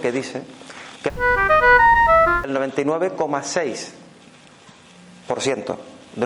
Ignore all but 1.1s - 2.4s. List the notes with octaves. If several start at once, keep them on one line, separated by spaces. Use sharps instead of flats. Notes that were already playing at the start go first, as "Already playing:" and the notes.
B4
G4
D#5
B4
A#5
A#5
E5
F4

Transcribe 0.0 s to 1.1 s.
que dice que